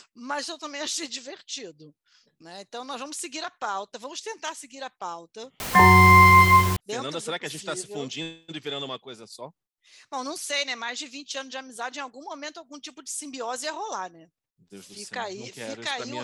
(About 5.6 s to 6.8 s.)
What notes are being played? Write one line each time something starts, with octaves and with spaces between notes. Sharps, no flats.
F#2 F#3 C6